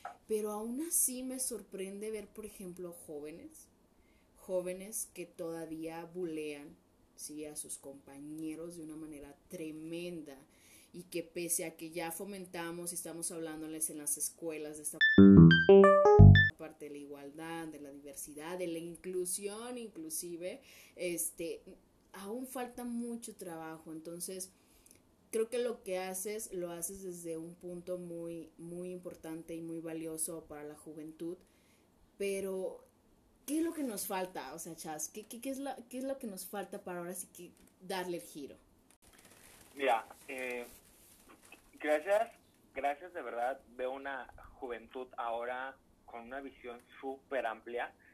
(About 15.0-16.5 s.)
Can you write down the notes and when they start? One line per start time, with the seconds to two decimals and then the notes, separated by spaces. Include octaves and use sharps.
15.01 A6
15.18 G2
15.37 E2
15.51 G6
15.69 G3
15.84 D5
16.05 G#4
16.19 G1
16.35 A6